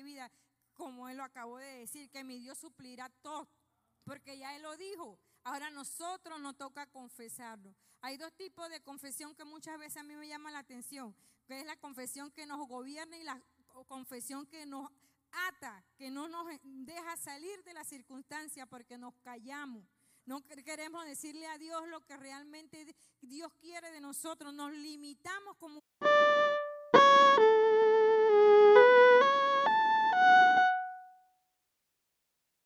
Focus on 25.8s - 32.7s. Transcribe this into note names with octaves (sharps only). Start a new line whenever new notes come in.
D5
C#5
A4
G#4
B4
C#5
A5
F#5